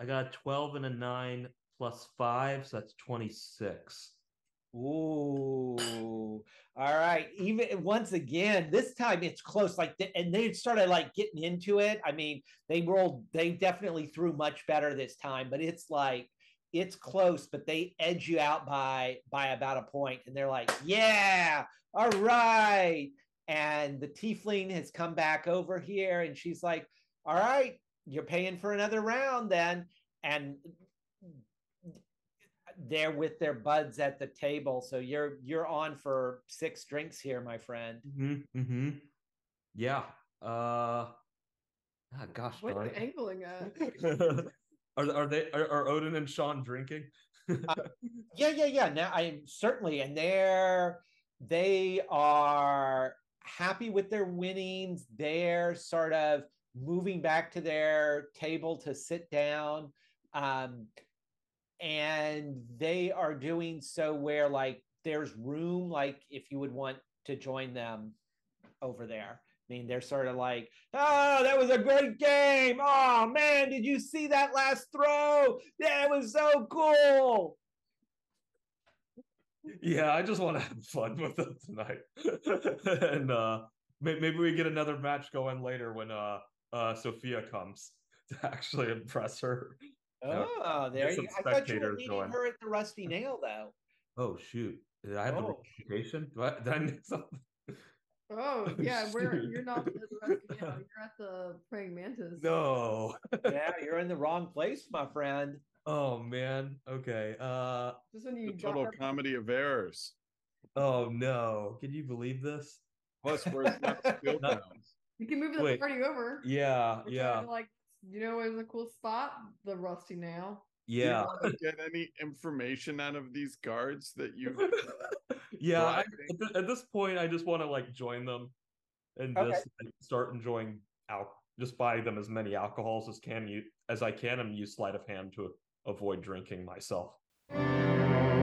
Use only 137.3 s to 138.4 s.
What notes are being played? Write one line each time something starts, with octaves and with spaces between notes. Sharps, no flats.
E2 C3 F3 D4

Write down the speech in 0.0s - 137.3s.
I got a 12 and a 9 plus 5. So that's 26. Ooh, all right. Even once again, this time it's close. Like, and they started like getting into it. I mean, they rolled. They definitely threw much better this time, but it's like it's close. But they edge you out by by about a point, and they're like, "Yeah, all right." And the tiefling has come back over here, and she's like, "All right, you're paying for another round then." And they're with their buds at the table. So you're you're on for six drinks here, my friend. Mm-hmm. mm-hmm. Yeah. Uh oh, gosh, what are you angling at? are are they are, are, Odom and Sean drinking? uh, yeah, yeah, yeah. Now I certainly, and they're they are happy with their winnings. They're sort of moving back to their table to sit down. Um, and they are doing so where like there's room like if you would want to join them over there I mean, they're sort of like, oh, that was a great game. Oh, man, did you see that last throw? That was so cool. Yeah, I just want to have fun with them tonight. and uh, maybe we get another match going later when uh, uh, Sophia comes to actually impress her. Oh, there you I thought you were meeting her at the Rusty Nail, though. Oh, shoot. Did I have oh. the reputation? Do I, did I miss something? Oh yeah, we're you're not at the Rusty Nail. You're at the Praying Mantis. No. yeah, you're in the wrong place, my friend. Oh man. Okay. Uh just when you the total comedy of errors. Oh no. Can you believe this? Plus where's not You can move the Wait. party over. Yeah, yeah. Like you know it was a cool spot? The rusty nail. Yeah. get any information out of these guards that you Yeah, I, at, this point I just want to like join them and okay. just like, start enjoying out just buy them as many alcohols as can you as I can and use sleight of hand to avoid drinking myself.